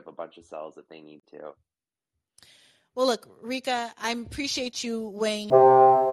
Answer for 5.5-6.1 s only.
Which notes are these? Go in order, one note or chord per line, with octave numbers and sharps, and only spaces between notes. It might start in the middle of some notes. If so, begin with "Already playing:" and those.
C3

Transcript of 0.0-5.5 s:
of a bunch of cells if they need to. Well, look, Rika, I appreciate you weighing